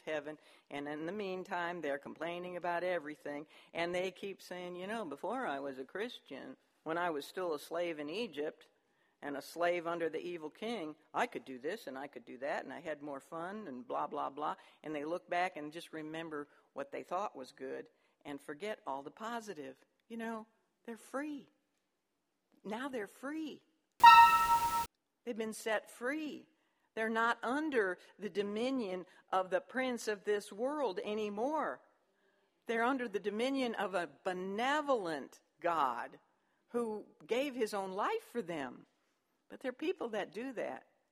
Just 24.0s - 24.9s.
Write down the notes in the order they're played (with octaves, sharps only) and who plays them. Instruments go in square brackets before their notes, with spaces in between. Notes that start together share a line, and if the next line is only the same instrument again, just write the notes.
[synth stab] A#5 E6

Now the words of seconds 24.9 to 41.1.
They've been set free. They're not under the dominion of the prince of this world anymore. They're under the dominion of a benevolent God who gave his own life for them. But there are people that do that